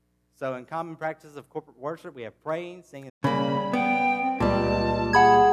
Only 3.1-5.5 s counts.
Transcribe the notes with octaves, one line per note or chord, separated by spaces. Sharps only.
C#3 G3 A#3 B5
B3 G5
C4
C#2 A#2 G3 A5
G#4 F#5 B5 G#6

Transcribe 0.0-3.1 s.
So, in common practices of corporate worship, we have praying, singing,